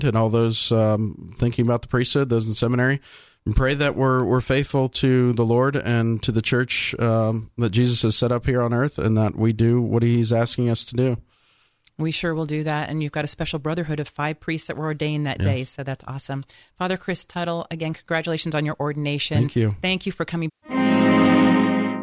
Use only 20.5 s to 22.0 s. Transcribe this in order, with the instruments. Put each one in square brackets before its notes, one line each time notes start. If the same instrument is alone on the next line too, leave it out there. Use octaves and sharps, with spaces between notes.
[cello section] A2 F3 F#3 G#3 C4 D#4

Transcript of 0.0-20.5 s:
and all those um, thinking about the priesthood, those in seminary. And pray that we're we're faithful to the Lord and to the church um, that Jesus has set up here on earth, and that we do what He's asking us to do. We sure will do that. And you've got a special brotherhood of five priests that were ordained that yes. day. So that's awesome. Father Chris Tuttle, again, congratulations on your ordination. Thank you. Thank you for coming